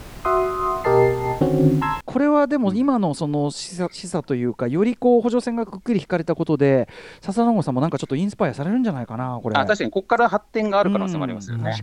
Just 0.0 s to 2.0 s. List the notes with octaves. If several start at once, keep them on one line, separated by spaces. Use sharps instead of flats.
F#4 E5 F#5 C6 D#6
B2 G4 A#4 D#5 A5 C7
D3 D#3 C4 C#4 F#4
A5 A#5 C6 E6 G#6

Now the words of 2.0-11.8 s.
これはでも今のその示唆示唆というか、よりこう補助線がくっきり引かれたことで、笹野さんもなんかちょっとインスパイアされるんじゃないかな、これ。あ確かに、ここから発展がある可能性もありますよね。